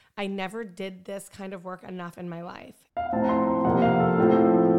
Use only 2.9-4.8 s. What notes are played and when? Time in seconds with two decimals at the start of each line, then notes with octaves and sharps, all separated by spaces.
2.97 F5
3.06 F#5
3.13 A2 F3 C4 A5
3.22 A#5
3.29 C6
3.47 A#5
3.65 F2 C3 F3 A#3 F#5
3.82 F5
4.00 A4
4.18 A2 F3 C4